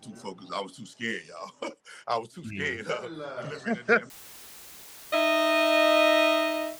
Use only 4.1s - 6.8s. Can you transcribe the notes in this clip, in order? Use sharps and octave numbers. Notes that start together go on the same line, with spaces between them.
D#4 D#5 E5